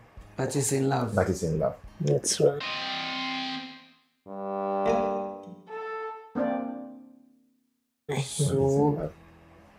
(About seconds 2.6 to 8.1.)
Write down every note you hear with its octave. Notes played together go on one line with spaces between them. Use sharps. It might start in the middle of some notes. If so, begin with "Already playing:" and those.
C4 D#5
G2
D2 A#3 G#5
A4
A#3 C4 D4 C5 D5